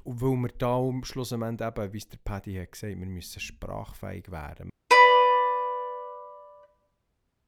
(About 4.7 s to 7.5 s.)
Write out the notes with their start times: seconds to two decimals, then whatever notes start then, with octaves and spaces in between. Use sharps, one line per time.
4.91 B4 D5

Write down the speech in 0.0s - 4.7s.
Und weil wir da am Schluss am Ende eben, wie es der Paddy hat gesagt, wir müssen sprachfähig werden.